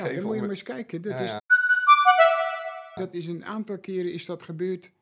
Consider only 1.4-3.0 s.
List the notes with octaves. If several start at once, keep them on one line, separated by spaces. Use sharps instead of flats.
F#6
F#6
D6
F#5
E5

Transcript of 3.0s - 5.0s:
dat is een aantal keren is dat gebeurd